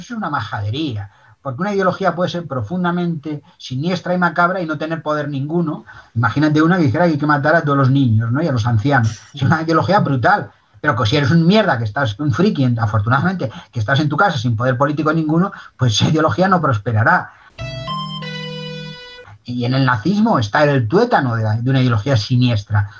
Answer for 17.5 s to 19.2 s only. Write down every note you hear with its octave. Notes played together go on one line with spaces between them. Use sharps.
A#1 B2 D3 E5
D#3 G3 C6
B4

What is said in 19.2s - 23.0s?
Y en el nazismo está el tuétano de, una ideología siniestra.